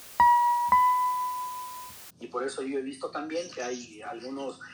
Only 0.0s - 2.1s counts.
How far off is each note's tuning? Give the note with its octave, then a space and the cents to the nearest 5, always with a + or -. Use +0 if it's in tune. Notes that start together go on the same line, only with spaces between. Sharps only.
B5 -45
B5 +20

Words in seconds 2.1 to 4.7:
Y por eso yo he visto también que hay algunos